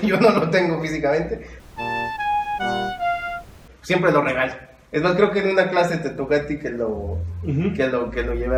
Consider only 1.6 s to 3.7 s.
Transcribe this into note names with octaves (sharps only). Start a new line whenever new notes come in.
A#2 G3 A5
G#5
A#2 G3 F#5
F5